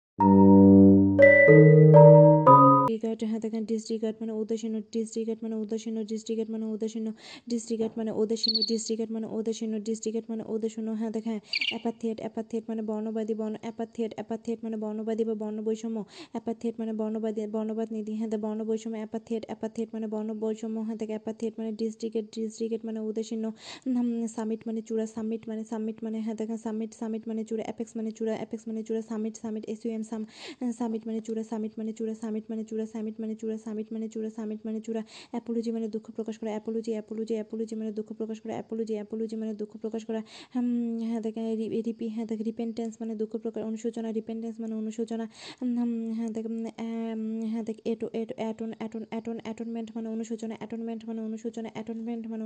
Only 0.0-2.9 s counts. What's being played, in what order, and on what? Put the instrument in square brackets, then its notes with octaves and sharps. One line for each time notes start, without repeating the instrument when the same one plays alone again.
[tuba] G2 [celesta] A#5
[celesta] C#5 D5 B6
[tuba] D#3 [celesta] A4
[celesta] D5 A#5
[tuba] C#3 [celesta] C5 B5 D#6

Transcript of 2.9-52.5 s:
হ্যাঁ দেখেন ডিসরিগার্ড মানে উদাসীন ডিসরিগার্ড মানে উদাসীন ডিসরিগার্ড মানে উদাসীন ডিসরিগার্ড মানে উদাসীন ডিসরিগার্ড মানে উদাসীন ডিসরিগার্ড মানে উদাসীন হ্যাঁ দেখেন অ্যাপাথিয়েট অ্যাপাথিয়েট মানে বর্ণবাদী, বর্ণ অ্যাপাথিয়েট অ্যাপাথিয়েট মানে বর্ণবাদী বা বর্ণ বৈষম্য অ্যাপাথিয়েট মানে বর্ণবাদী, বর্ণবাদ নীতি হ্যাঁ বর্ণ বৈষম্য অ্যাপাথিয়েট অ্যাপাথিয়েট মানে বর্ণ বৈষম্য হ্যাঁ দেখে অ্যাপাথিয়েট মানে ডিসরিগেট ডিসরিগেট মানে উদাসীন সামিট মানে চূড়া সামিট মানে সামিট মানে হ্যাঁ দেখেন সামিট সামিট মানে চূড়া অ্যাপেক্স মানে চূড়া অ্যাপেক্স মানে চূড়া summit summit S U M sum summit মানে চূড়া, সামিট মানে চূড়া, সামিট মানে চূড়া, সামিট মানে চূড়া, সামিট মানে চূড়া, সামিট মানে চূড়া, অ্যাপোলজি মানে দুঃখ প্রকাশ করা, অ্যাপোলজি অ্যাপোলজি অ্যাপোলজি মানে দুঃখ প্রকাশ করা, অ্যাপোলজি অ্যাপোলজি মানে দুঃখ প্রকাশ করা হ্যাঁ দেখে রিপি হ্যাঁ দেখে রিপেন্টেন্স মানে দুঃখ প্রকাশ, অনুশোচনা রিপেন্টেন্স মানে অনুশোচনা হ্যাঁ দেখ হ্যাঁ দেখ এটো এটো, অ্যাটন অ্যাটন অ্যাটন, অ্যাটনমেন্ট মানে অনুশোচনা, অ্যাটনমেন্ট মানে অনুশোচনা, অ্যাটনমেন্ট মানে